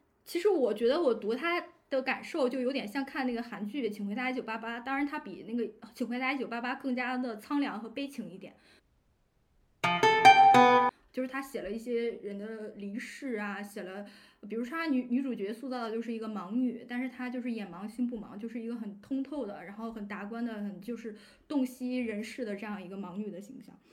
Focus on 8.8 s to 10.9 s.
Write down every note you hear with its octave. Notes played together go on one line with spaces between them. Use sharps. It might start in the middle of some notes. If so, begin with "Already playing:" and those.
F3
A4
G5
B3